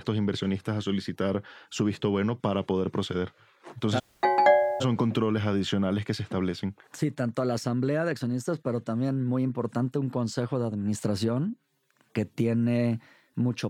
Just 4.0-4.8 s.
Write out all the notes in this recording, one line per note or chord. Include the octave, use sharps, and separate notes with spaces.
F#4 C#5 F5 G#5
G#5
D5 F#5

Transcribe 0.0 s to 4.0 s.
estos inversionistas a solicitar su visto bueno para poder proceder. Entonces